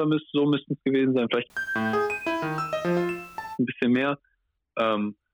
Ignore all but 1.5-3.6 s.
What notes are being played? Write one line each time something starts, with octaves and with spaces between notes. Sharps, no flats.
G6
A2
G#4
D#7
E4
D#3
E6
D#5
F3
F4
E7
A5